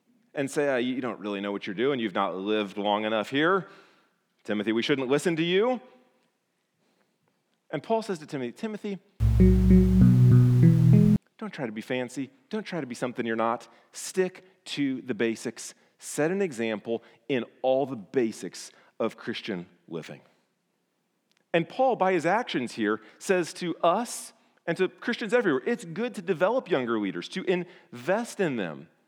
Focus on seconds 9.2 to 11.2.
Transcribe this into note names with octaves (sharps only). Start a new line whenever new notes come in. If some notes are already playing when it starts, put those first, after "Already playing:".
Already playing: B1 A2
F#3
F#3
B2
B2
E3
G#3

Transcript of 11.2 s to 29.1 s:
don't try to be fancy. Don't try to be something you're not. Stick to the basics. Set an example in all the basics of Christian living. And Paul, by his actions here, says to us and to Christians everywhere it's good to develop younger leaders, to invest in them.